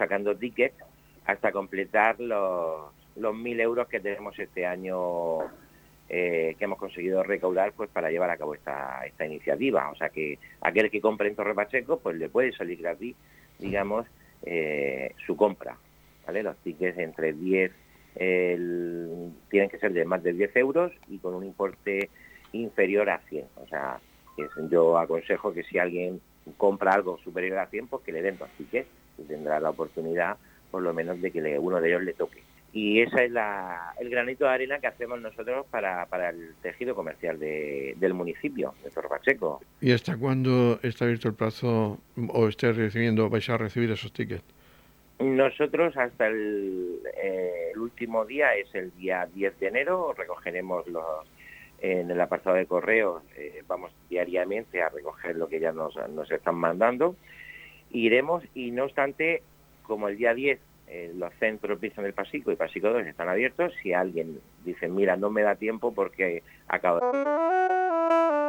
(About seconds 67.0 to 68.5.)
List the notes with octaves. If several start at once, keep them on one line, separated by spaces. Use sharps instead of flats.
B3
C#4
D4
E4
F#4
F#4
E4
E4
D4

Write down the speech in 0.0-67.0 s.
sacando tickets hasta completar los, los mil euros que tenemos este año eh, que hemos conseguido recaudar pues para llevar a cabo esta, esta iniciativa. O sea que aquel que compre en Torre Pacheco pues le puede salir gratis, digamos, eh, su compra. ¿vale? Los tickets entre 10, tienen que ser de más de 10 euros y con un importe inferior a 100. O sea, yo aconsejo que si alguien compra algo superior a 100, pues que le den dos tickets y tendrá la oportunidad por lo menos de que uno de ellos le toque y ese es el granito de arena que hacemos nosotros para, el tejido comercial del municipio de Torpacheco. ¿Y hasta cuándo está abierto el plazo o esté recibiendo, vais a recibir esos tickets? Nosotros hasta el, eh, último día es el día 10 de enero, recogeremos los en el apartado de correos, eh, vamos diariamente a recoger lo que ya nos, nos están mandando. Iremos y no obstante, como el día 10 eh, los centros Virgen del Pasico y Pasico 2 están abiertos. Si alguien dice, mira, no me da tiempo porque acabo